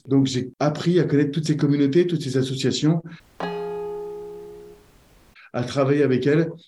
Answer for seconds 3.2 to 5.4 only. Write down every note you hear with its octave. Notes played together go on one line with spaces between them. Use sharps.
F3 G#4